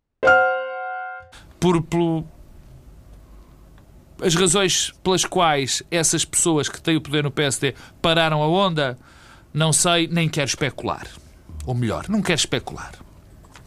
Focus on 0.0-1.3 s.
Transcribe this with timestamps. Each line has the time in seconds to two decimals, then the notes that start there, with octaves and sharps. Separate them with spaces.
0.23 C5 F#5 F6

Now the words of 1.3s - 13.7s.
por, as razões pelas quais essas pessoas que têm o poder no PSD pararam a onda? Não sei, nem quero especular. Ou melhor, não quero especular.